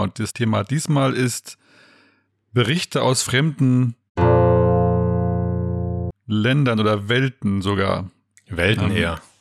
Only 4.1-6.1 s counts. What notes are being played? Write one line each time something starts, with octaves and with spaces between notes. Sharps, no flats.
F2 A#2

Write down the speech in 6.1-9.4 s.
Ländern oder Welten sogar. Welten Ähm, eher.